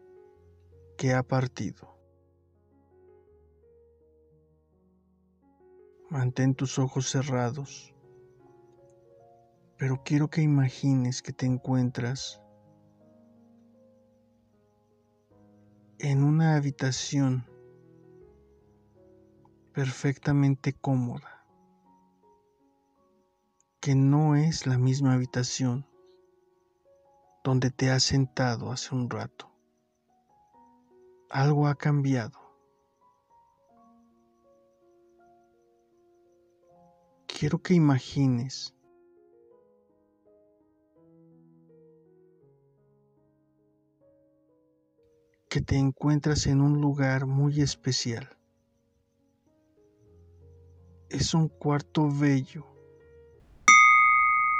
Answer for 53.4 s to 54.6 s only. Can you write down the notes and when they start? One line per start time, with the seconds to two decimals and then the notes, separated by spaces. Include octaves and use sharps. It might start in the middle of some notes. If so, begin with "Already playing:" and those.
53.68 D#6 C7 C#7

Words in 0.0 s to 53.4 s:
que ha partido. Mantén tus ojos cerrados, pero quiero que imagines que te encuentras en una habitación perfectamente cómoda, que no es la misma habitación donde te has sentado hace un rato. Algo ha cambiado. Quiero que imagines que te encuentras en un lugar muy especial. Es un cuarto bello